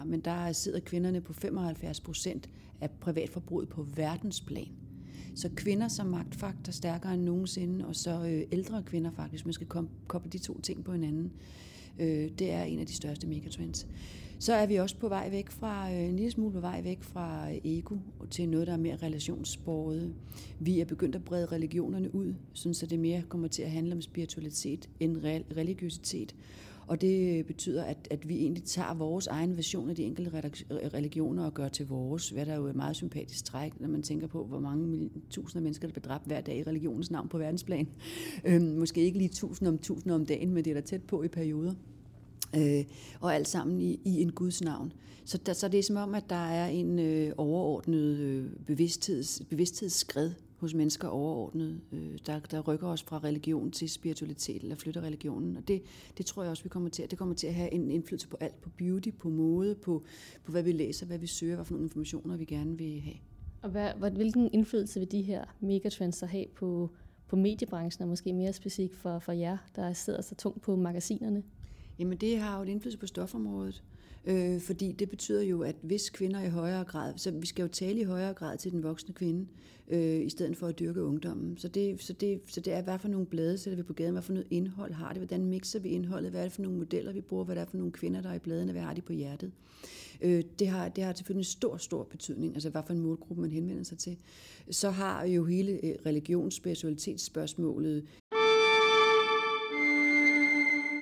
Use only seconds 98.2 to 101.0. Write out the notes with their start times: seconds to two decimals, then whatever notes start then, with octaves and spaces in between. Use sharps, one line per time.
98.34 A4 D6
99.74 D4 C7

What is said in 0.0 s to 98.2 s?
men der sidder kvinderne på 75 procent af privatforbruget på verdensplan. Så kvinder som magtfaktor stærkere end nogensinde, og så øh, ældre kvinder faktisk, man skal koble de to ting på hinanden. Øh, det er en af de største megatrends. Så er vi også på vej væk fra, øh, en lille smule på vej væk fra ego til noget, der er mere relationsbordet. Vi er begyndt at brede religionerne ud, så det mere kommer til at handle om spiritualitet end religiøsitet. Og det betyder, at, at vi egentlig tager vores egen version af de enkelte religioner og gør til vores, hvad der er jo et meget sympatisk træk, når man tænker på, hvor mange tusinder mennesker, der bliver dræbt hver dag i religionens navn på verdensplan. Øhm, måske ikke lige tusind om tusind om dagen, men det er der tæt på i perioder. Øh, og alt sammen i, i en Guds navn. Så, der, så det er som om, at der er en øh, overordnet øh, bevidstheds, bevidsthedsskred hos mennesker overordnet, øh, der, der rykker os fra religion til spiritualitet, eller flytter religionen. Og det, det tror jeg også, vi kommer til at, det kommer til at have en indflydelse på alt, på beauty, på mode, på, på hvad vi læser, hvad vi søger, hvad for nogle informationer vi gerne vil have. Og hvad, hvilken indflydelse vil de her megatrends så have på, på mediebranchen, og måske mere specifikt for, for jer, der sidder så tungt på magasinerne? Jamen det har jo en indflydelse på stofområdet. Øh, fordi det betyder jo, at hvis kvinder i højere grad, så vi skal jo tale i højere grad til den voksne kvinde, øh, i stedet for at dyrke ungdommen. Så det, så det, så det er, hvad for nogle blade sætter vi på gaden, hvad for noget indhold har det, hvordan mixer vi indholdet, hvad er det for nogle modeller, vi bruger, hvad det for nogle kvinder, der er i bladene, hvad har de på hjertet. Øh, det, har, det har selvfølgelig en stor, stor betydning, altså hvad for en målgruppe man henvender sig til. Så har jo hele øh, religionsspecialitetsspørgsmålet,